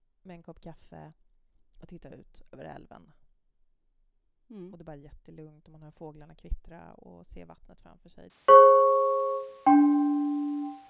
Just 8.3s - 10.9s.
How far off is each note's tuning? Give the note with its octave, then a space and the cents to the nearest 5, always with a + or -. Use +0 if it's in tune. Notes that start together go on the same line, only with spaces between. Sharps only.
G#4 +0 C5 +40 C#6 +0
D4 -15 G5 +0 C6 +5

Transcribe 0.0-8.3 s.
med en kopp kaffe och titta ut över älven. Mm. Och det är bara jättelugnt och man hör fåglarna kvittra och se vattnet framför sig.